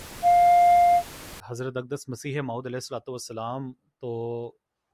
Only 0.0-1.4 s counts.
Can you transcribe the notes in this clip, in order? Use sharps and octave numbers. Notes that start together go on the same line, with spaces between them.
F5